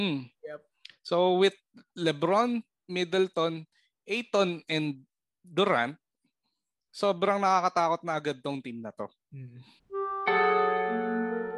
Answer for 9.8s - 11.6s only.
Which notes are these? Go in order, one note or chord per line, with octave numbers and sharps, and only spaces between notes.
G4
F#3 G#4 A4 F#5
A#3
A#4